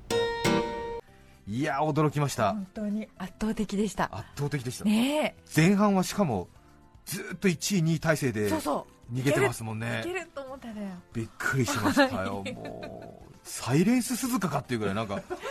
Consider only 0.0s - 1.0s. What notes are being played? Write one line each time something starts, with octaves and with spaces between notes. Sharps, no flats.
G#2 A#4
E3 G3 A#3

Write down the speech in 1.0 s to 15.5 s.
いやー、驚きました、本当に圧倒的でした。圧倒的でした、ね前半はしかも ずーっと1位、2位体制え。で。逃げてますもんいねけ、ると思ったらよ。びっくりしましたよ、 もう、サイレンス鈴鹿かっていうぐらい、なんか、